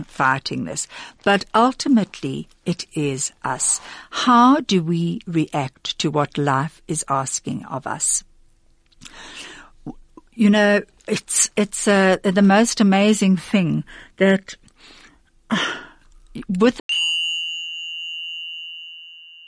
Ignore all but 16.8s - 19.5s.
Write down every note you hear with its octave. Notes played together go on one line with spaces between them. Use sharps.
F7 F#7